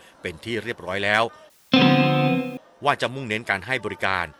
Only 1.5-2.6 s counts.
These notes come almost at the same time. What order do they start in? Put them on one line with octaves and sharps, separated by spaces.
C4 B3 D3 G3 F3